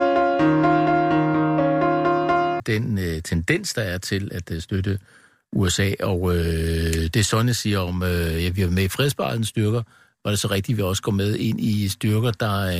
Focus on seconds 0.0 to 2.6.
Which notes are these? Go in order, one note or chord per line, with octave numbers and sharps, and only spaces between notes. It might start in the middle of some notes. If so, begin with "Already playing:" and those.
Already playing: C#4 F4
F4
D#3
F4
F4
D#3
D#3
C#4
F4
F4
F4